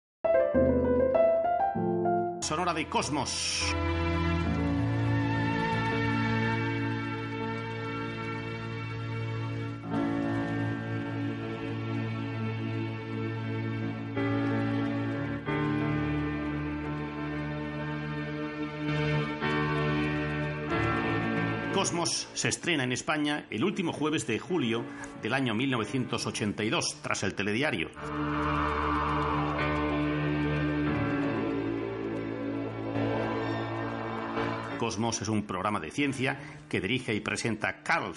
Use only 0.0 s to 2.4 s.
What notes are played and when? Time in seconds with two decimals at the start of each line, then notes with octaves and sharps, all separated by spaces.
0.24 E5
0.34 C5
0.39 D5
0.54 E2 C3 E3 A3 C5
0.69 B4
0.84 B4
0.99 C5
1.14 E5
1.44 F5
1.60 G5
1.74 A2 F3 A3
2.05 F5